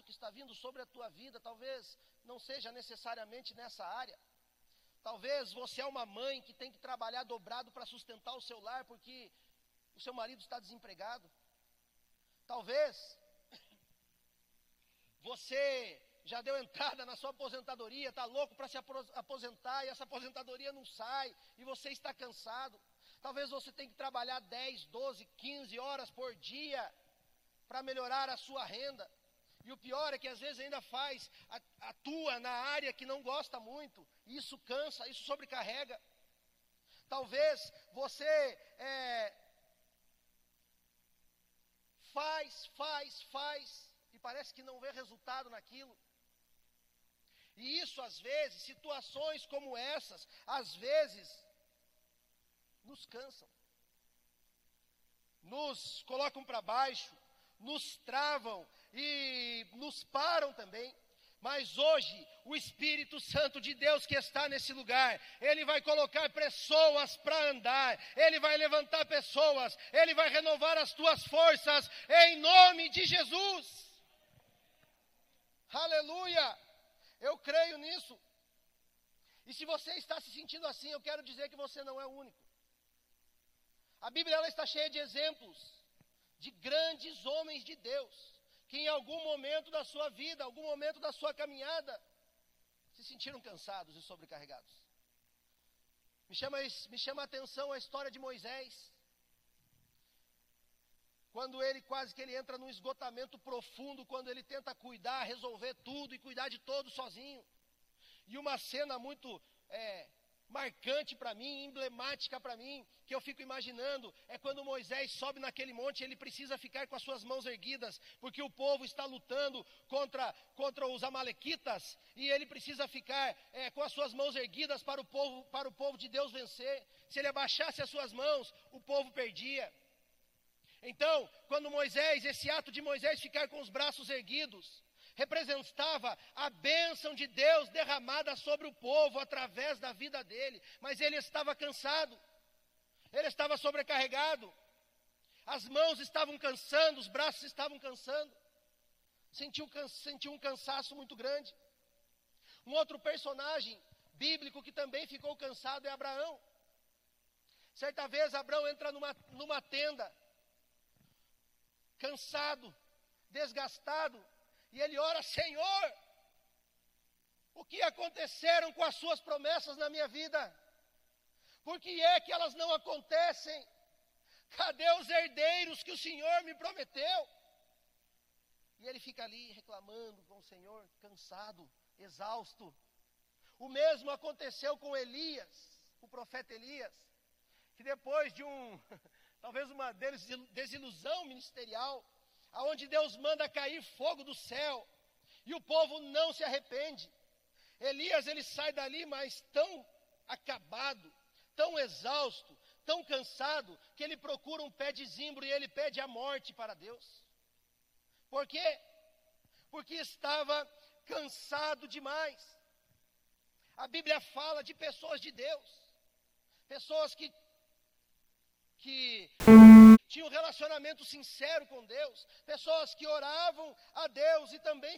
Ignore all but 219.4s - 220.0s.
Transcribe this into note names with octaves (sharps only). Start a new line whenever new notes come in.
A3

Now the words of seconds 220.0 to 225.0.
tinham relacionamento sincero com Deus, pessoas que oravam a Deus e também